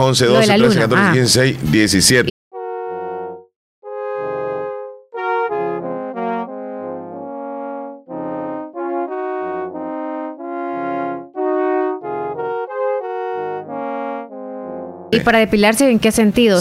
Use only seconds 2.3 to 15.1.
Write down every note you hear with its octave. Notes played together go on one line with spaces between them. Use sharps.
F#4 A#4
F#2 F3
G#4 C5
F2 C3 D#3
F#4 A#4
F2 C#3 F3 F4 G#4
G#3 C4
F#3 A#3
G#3 C4
G#2 F3
A#3 C#4
F2 C#3 F3 C4 D#4
C#4 F4
D#4 F#4
F#2 F3
C4 D#4
C#4 F4
F#2 C#3 F3
D#4 F#4
F2 C3 D#3 F4 G#4
F#4 A#4
G#4 C5
F#4 A#4
G#2 D#3
A#3 C#4
G#3 C4
F#2 F3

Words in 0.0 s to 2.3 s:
11, lo de 12, la 13, luna, 14, ah. 15, 16, 17.